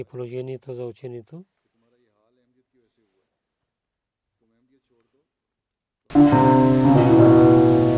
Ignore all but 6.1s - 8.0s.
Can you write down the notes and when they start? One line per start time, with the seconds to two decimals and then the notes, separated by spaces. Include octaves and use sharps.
6.15 D3
6.32 C3
6.85 C#3
6.95 B2
7.08 A2
7.19 B2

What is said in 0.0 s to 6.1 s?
положението за учението,